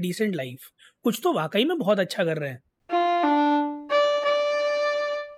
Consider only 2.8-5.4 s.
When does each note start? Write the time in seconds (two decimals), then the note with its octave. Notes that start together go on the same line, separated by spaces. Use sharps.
2.90 F4
3.23 D4
3.90 D5
4.25 D5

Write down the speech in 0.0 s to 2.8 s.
decent life कुछ तो वाकई में बहुत अच्छा कर रहे हैं